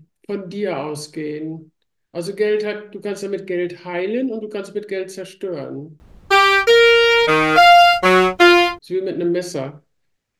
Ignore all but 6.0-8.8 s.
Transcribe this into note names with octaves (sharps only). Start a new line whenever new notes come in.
G4
A#4
D#3
F5
F#3
F4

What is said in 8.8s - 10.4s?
So wie mit einem Messer.